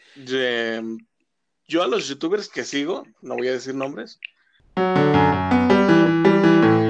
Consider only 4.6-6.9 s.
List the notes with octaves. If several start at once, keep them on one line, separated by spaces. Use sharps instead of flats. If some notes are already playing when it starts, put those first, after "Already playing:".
F#3
D3
F#2
F#2
B3
G3
E3
E3
G3
E3
A2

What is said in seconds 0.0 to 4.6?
yo a los youtubers que sigo, no voy a decir nombres,